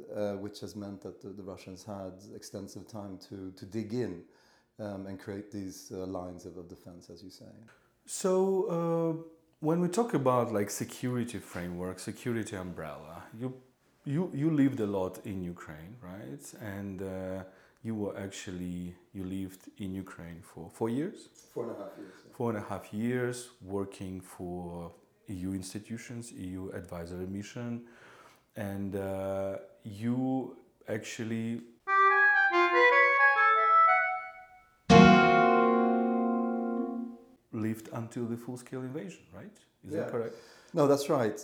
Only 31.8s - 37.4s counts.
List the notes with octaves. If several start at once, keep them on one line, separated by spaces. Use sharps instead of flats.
G4
G#5
G5
F4
B4
C#5
G#5
A4
E5
F#5
A#3 C4 F4 F#4